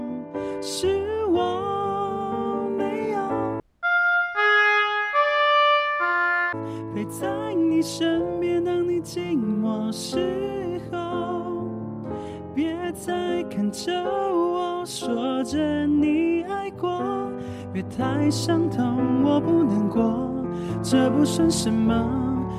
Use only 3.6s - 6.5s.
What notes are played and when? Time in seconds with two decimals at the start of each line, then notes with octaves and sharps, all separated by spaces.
3.84 F5
4.37 G#4
5.15 D5
6.00 F4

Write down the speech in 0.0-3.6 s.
是我没有